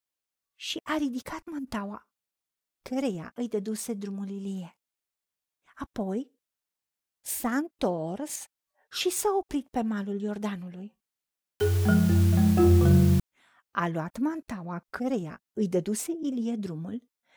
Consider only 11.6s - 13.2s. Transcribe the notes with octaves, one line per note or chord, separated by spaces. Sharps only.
F#2 G#4
F3 G#3
F#2
F3 G#3
F2 F4
C#3 F#3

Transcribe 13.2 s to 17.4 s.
a luat mantaua căreia îi dăduse Ilie drumul